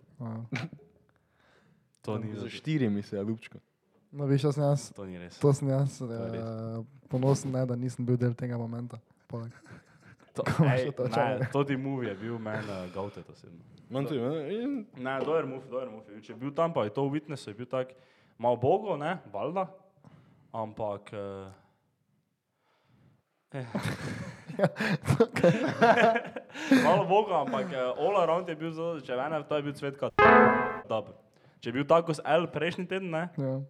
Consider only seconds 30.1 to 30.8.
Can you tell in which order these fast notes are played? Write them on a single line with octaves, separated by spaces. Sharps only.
G#4 C5 A3 B3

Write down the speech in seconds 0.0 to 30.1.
Ja. to ni, Za štirimi se je ljubčko. No, veš, jaz sem jaz, to ni res. to sem jaz je res. uh, ponosen, ne, da nisem bil del tega momenta. Poleg. To, ej, ne, to ti movie je bil meni uh, gautet osebno. Imam tudi, ne? Ne, dober move, dober move. Če je bil tam, pa je to v Witnessu, je bil tak malo bogo, ne, valjda, ampak... Uh, Malo boga, ampak uh, all around je bil zelo, če ene, to je bil cvetka